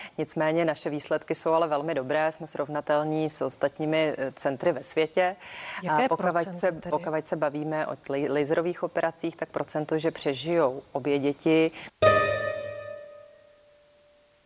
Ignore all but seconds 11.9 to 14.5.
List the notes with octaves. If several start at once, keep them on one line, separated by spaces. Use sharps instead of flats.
D5 D#5